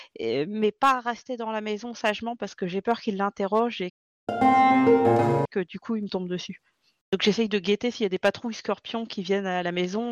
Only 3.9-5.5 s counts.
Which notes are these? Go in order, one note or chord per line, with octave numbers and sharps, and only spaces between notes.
F5
C4
C3
A#4
A#2
C#3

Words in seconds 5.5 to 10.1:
que du coup il me tombe dessus. Donc j'essaye de guetter s'il y a des patrouilles scorpions qui viennent à la maison